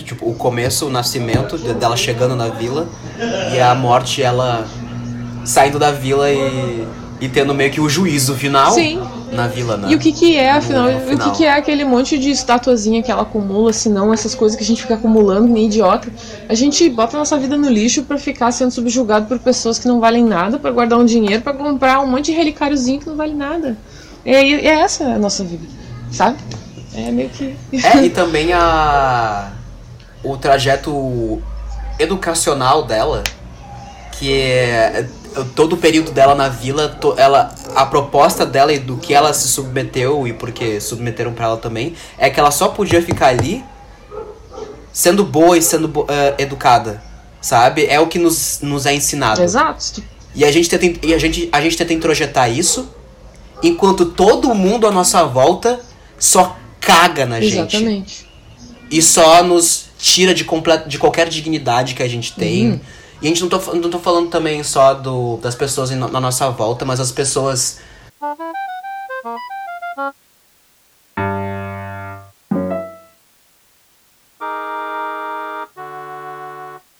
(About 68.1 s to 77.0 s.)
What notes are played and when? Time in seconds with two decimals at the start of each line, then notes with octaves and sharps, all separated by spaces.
68.22 D4
68.39 E4
68.54 G5
68.68 F#5
68.83 G5
69.09 C5
69.25 A#3
69.36 B5
69.50 G5
69.67 F5
69.82 F5
69.97 C#4
71.17 G2
72.51 F#2 C#4
72.70 E5
74.41 D#4 G#4 A#4 D6
75.77 D3 F#4